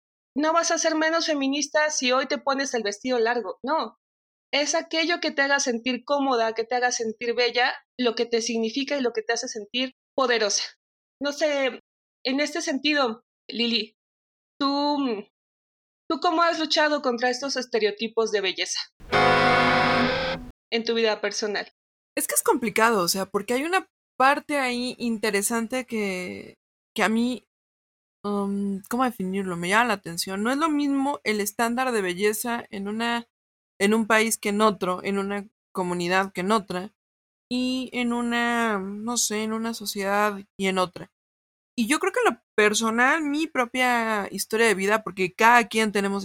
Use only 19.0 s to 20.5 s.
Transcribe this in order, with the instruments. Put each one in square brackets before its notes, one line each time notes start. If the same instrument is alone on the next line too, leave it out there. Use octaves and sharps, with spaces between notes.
[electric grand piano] G#1 G#4 [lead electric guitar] E2 C5 [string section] B3 [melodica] F#4 F5 F#5